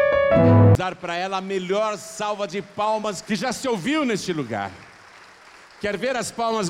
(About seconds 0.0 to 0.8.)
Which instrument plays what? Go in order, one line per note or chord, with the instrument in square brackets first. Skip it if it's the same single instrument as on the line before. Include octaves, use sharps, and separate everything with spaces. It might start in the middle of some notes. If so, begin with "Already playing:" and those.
Already playing: [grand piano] C#5 D5
C#5
[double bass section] G#2 E3 B3 [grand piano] E5